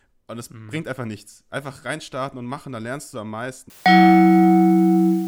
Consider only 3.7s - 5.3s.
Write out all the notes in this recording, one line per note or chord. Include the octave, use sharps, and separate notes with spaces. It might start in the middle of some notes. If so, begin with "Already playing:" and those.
F#3 E4 F#5